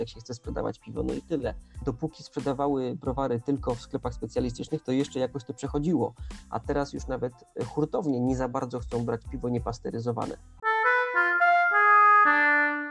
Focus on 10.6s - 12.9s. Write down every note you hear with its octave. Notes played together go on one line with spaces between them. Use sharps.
A4
B4
F4
F5
G#4
D4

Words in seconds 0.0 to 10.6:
jak się chce sprzedawać piwo, no i tyle. Dopóki sprzedawały browary tylko w sklepach specjalistycznych, to jeszcze jakoś to przechodziło, a teraz już nawet hurtownie nie za bardzo chcą brać piwo niepasteryzowane,